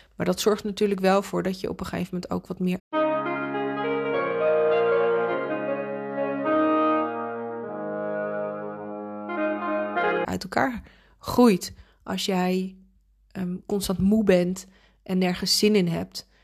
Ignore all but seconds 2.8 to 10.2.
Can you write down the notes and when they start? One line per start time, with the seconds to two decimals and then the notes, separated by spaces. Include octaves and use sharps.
2.93 C#3 G#3 D#4
3.24 F4
3.53 G#4
3.77 G#4
3.82 A#4
4.04 A#4
4.10 A#2 F3 A#3 C#5
4.40 D#5
4.57 D#5
4.69 F5
4.88 C#5
5.28 C#3 G#3 F4
5.47 D#4
5.66 C#4
6.15 C#4
6.44 A#2 A#3 D#4
7.61 G#2 D#3 G#3
8.78 G#2 G#3
9.29 F4
9.36 D#4
9.62 F4
9.66 D#4
9.94 G#2 F3 A#3 F4
10.03 G#4